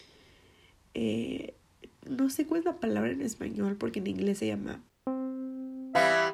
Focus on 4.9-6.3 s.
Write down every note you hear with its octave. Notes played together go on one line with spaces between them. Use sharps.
C4
E3 G3 B3 E5 F5